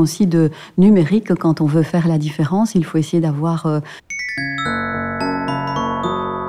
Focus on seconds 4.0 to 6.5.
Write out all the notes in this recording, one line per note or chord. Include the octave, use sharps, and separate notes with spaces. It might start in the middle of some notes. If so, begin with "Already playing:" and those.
C#7
B6
A6
C#3 G#6
E6
F#1 F#6
F#1
F#2 A5
C#3 B5
B5
F#1 C#6
F#3 D#6